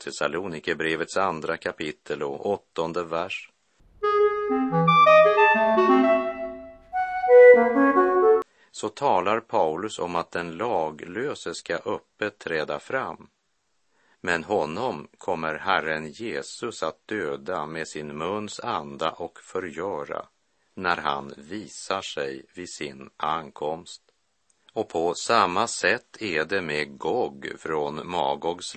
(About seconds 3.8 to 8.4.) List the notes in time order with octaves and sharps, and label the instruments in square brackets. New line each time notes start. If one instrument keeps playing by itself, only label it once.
[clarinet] G#4
G#4
C4
E3
D6
D#5
G#4
A5
A3
F#4
C4
E5
[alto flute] F#5
B4
A#3
C#4
F#4
A4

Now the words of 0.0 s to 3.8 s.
Thessalonikerbrevets andra kapitel och åttonde vers